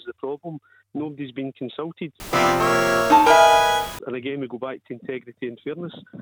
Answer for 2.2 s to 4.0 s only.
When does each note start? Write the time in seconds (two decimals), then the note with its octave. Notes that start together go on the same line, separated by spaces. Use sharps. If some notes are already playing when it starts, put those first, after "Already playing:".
2.33 C3 F3 B3 C4 D5
2.59 A#3 C#5 E5
3.10 D#4 A5
3.26 A#4 B4 D#5 E5 G#5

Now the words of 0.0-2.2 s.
the problem. Nobody's been consulted.